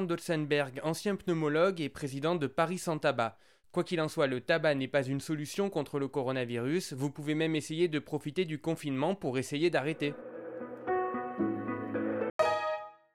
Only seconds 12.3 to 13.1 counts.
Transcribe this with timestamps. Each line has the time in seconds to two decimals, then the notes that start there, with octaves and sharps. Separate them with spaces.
12.39 D#5
12.42 A#4
12.45 G#5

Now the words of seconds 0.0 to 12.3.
Dotzenberg, ancien pneumologue et président de Paris Sans Tabac. Quoi qu'il en soit, le tabac n'est pas une solution contre le coronavirus, vous pouvez même essayer de profiter du confinement pour essayer d'arrêter.